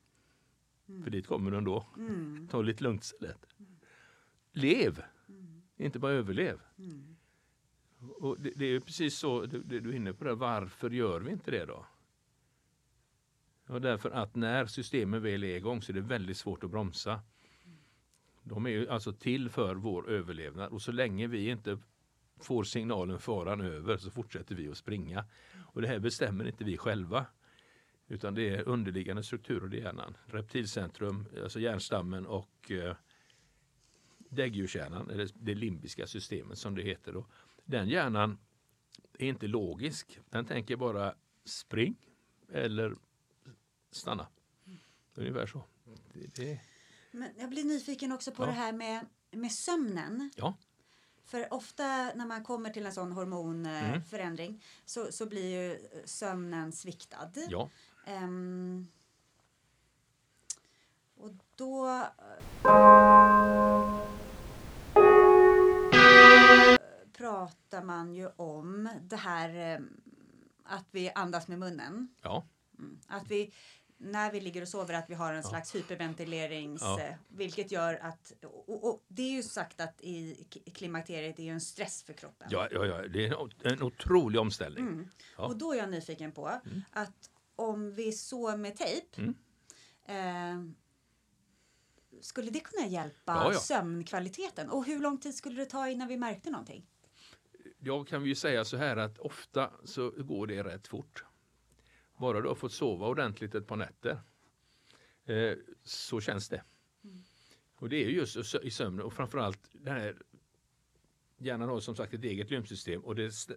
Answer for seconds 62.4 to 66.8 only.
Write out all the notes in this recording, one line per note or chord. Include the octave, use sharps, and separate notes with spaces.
G#3 C5
F#4 G#4
B3 F#4 G4 D#6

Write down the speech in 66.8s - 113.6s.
pratar man ju om det här um, att vi andas med munnen. Ja. Mm. Att vi, när vi ligger och sover, att vi har en ja. slags hyperventilerings... Ja. Uh, vilket gör att... Och, och, det är ju sagt att i klimakteriet är ju en stress för kroppen. Ja, ja, ja. det är en, en otrolig omställning. Mm. Ja. Och då är jag nyfiken på mm. att om vi sover med tejp mm. eh, skulle det kunna hjälpa ja, ja. sömnkvaliteten? Och hur lång tid skulle det ta innan vi märkte någonting? Jag kan ju säga så här att ofta så går det rätt fort. Bara du har fått sova ordentligt ett par nätter eh, så känns det. Mm. Och det är just i sömnen och framförallt den här Hjärnan har som sagt ett eget lymfsystem och det,